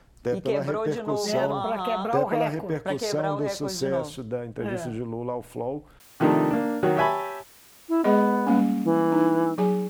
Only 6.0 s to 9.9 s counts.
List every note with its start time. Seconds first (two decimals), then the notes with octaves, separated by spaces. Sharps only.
6.20 C3 D#3 F3 A3 D4 D#4
6.51 A#3 D4
6.83 D#3 F#3 F#4
6.97 G4 C#5 E5 G#5 A5 B5
7.89 E4
8.04 G#3 B3 G#4 D#5
8.47 G3 A#3 C#4
8.84 E3
9.12 D#4
9.58 F#3 G#4 G#5